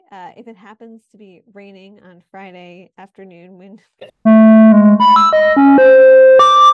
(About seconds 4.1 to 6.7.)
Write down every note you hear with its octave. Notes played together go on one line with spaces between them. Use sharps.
A3
G#3
B5
E6
D#5
C#4
C5
D6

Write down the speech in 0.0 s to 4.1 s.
Uh, if it happens to be raining on Friday afternoon when